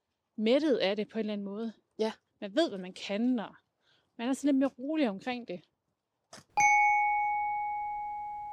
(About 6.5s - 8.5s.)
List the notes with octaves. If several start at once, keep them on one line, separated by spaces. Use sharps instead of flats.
G#5 C#7